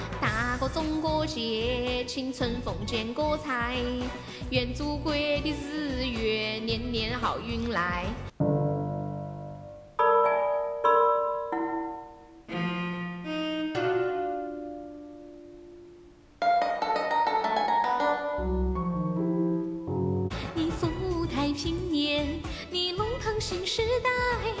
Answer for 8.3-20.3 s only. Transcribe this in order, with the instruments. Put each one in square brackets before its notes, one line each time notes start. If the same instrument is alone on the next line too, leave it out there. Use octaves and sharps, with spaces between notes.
[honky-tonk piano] G1
[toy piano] A#4 D5 A5 B5 D#6
D5 E5 G#5 A5
A#4 D5 B5 C6 E6
E4 F#5
[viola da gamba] F3
D#4
[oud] D4 F4 F#4
[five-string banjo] F5
D#5
A4
D#5
A#5
A4
A3
G#5
A#5
B3
D4
[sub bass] C2 [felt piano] F#3
[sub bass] F3 [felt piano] C#6
[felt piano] D#3
E4 G4
[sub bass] G2 [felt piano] C#3 F#3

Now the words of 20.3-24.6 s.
你福太平年，你龙腾新时代，